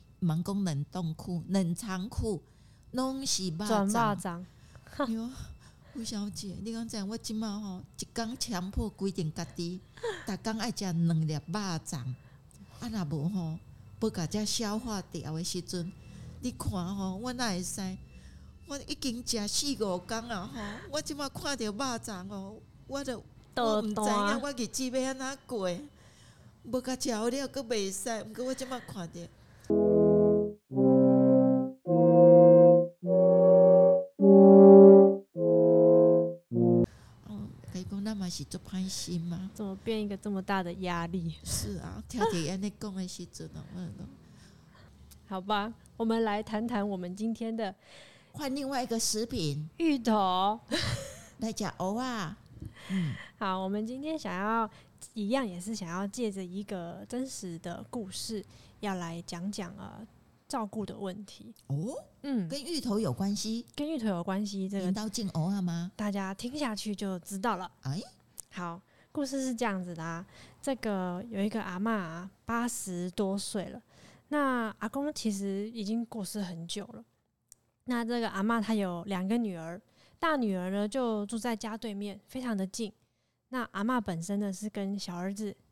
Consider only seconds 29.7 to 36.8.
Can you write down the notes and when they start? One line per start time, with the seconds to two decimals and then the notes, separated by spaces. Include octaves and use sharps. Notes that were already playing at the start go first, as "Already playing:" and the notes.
Already playing: E2 E3 G#3
30.71 C3 G3 C4
31.88 E3 A#3 F4 C5
33.04 F3 C4 G4 A#4 C#5
34.20 G3 C#4 G4
35.37 E3 A#3 E4 G#4 C5
36.52 A#2 F3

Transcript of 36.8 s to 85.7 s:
哦，可以讲那么是做歹心吗？怎么变一个这么大的压力？是啊，跳铁眼泪讲的时阵哦，好吧，我们来谈谈我们今天的换另外一个食品芋头来讲藕啊。嗯， 好，我们今天想要一样也是想要借着一个真实的故事，要来讲讲啊。照顾的问题哦，嗯，跟芋头有关系，跟芋头有关系，这个刀进偶尔吗？大家听下去就知道了。哎，好，故事是这样子的啊，这个有一个阿嬷啊，八十多岁了，那阿公其实已经过世很久了。那这个阿嬷她有两个女儿，大女儿呢就住在家对面，非常的近。那阿嬷本身呢是跟小儿子、